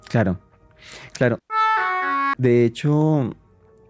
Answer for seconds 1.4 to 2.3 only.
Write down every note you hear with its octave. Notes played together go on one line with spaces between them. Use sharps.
A4
F#4
C#4